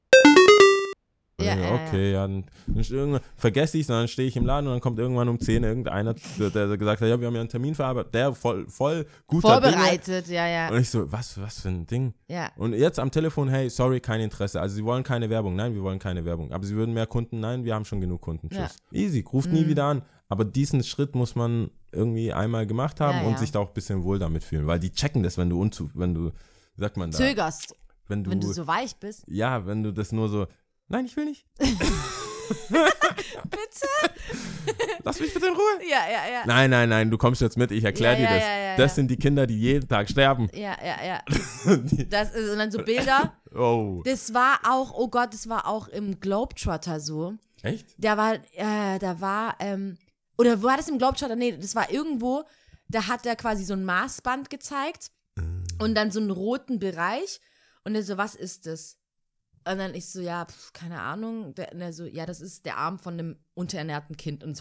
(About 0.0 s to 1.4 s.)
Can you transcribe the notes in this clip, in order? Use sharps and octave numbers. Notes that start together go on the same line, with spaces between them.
C5
D4
F#4
G#4
G4